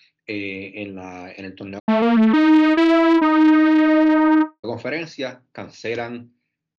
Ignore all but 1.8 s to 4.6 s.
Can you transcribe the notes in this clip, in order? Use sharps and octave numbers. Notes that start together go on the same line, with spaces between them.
A3
A#3
A3
D#4
E4
D#4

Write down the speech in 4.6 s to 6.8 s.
de conferencia, cancelan,